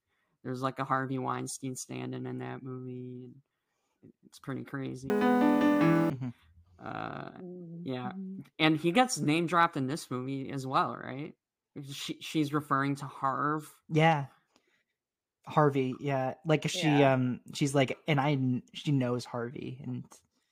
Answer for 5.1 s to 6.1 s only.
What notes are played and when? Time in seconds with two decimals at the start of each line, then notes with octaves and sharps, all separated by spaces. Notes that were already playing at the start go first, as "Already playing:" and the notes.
Already playing: G#3 B3
5.21 B3
5.41 D4
5.61 D4
5.81 E3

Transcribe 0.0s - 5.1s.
there's like a Harvey Weinstein standing in that movie, and it's pretty crazy.